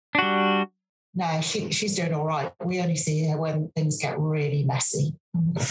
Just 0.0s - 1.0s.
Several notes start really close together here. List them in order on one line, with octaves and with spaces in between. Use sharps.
D4 F#4 G3